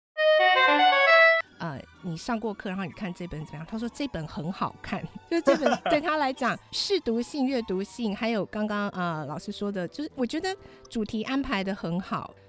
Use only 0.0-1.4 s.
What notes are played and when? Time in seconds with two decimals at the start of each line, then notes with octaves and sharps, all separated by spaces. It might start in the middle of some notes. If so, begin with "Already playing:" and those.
0.18 D#5
0.39 F#4
0.56 C5
0.68 D4
0.79 F#5
0.92 C#5
1.07 E5